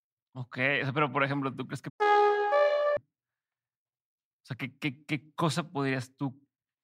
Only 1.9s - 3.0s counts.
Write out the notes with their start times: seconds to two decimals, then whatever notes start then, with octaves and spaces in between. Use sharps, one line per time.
2.00 G#4
2.52 D5